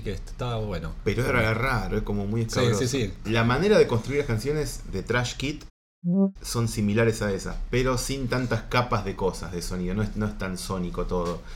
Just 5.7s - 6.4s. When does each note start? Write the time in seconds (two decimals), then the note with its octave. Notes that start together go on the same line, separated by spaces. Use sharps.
6.03 F3
6.13 G3